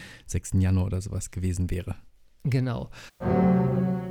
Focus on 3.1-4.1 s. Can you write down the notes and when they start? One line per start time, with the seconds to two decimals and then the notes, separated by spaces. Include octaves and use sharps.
3.22 D2 C3 F#3
3.71 F#3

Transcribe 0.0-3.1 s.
6. Januar oder sowas gewesen wäre. Genau.